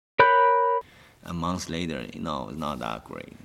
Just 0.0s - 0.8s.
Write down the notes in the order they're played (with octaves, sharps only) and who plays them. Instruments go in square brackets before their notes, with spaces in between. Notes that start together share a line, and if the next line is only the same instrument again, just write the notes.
[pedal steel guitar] A#4 C#5 B5 F#6 G6